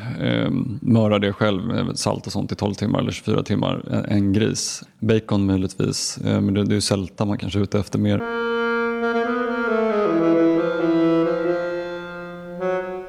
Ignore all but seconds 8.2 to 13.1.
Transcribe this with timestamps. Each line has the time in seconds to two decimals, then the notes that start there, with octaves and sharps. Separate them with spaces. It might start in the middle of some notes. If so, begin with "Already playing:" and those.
Already playing: A#3
9.01 A#3
9.14 A#3
9.24 B3
9.46 A#3
9.68 A3
9.90 G#3
10.06 E3
10.21 E3
10.35 E3
10.58 F3
10.80 E3
11.24 F3
11.47 F3
12.58 F#3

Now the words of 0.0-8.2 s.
eh, mörar det själv med salt och sånt i 12 timmar eller 24 timmar eh, än, gris. Bacon möjligtvis, eh, men det, det är ju sälta man kanske är ute efter mer,